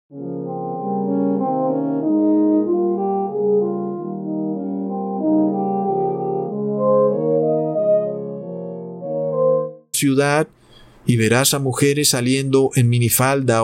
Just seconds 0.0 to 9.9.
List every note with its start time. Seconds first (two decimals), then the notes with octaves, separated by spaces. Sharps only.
0.12 C#3 F3 A#3 C#4
0.44 C4
0.76 C#3 G3 A#3
1.07 C#4
1.39 C3 D#3 A#3 C4
1.70 C#4
2.02 A#2 G#3 D#4
2.66 A#2 G3 A#3 F4
2.97 G4
3.29 C#3 G3 A#3 G#4
3.62 F4
3.93 D#3 G3 A#3
4.25 D#4
4.56 A#2 G3 A#3 C#4
4.89 C4
5.21 C#3 G3 A#3 D#4
5.52 G4
5.83 C#3 F3 A#3 G4
6.16 G4
6.47 C#3 G#3
6.79 C5
7.11 D#3 A#3 C#5
7.42 D#5
7.74 C#3 F3 G#3 D#5
8.06 C#5
8.37 C3 F3 A#3
9.01 D#3 A#3 C#5
9.32 C5